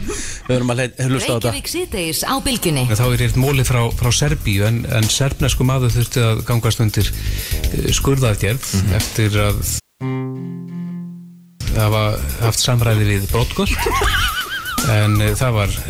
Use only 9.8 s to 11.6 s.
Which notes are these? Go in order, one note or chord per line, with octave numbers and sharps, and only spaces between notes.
C3
F3
F3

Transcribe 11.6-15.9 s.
hafa haft samræði við brottgöld en uh, það var